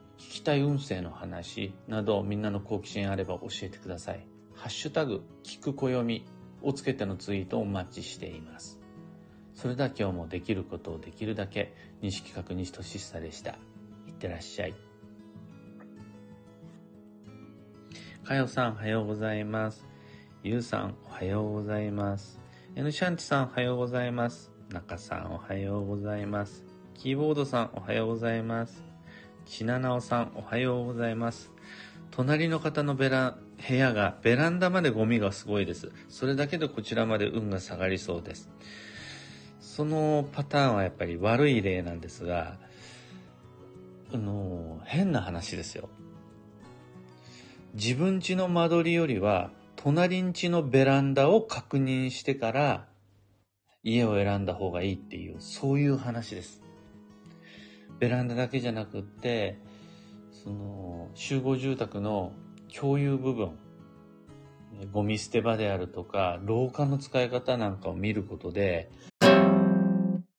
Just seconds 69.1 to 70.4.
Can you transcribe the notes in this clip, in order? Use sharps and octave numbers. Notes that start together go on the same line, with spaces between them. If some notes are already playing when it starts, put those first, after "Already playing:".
F3 G3 C4 C#5 E5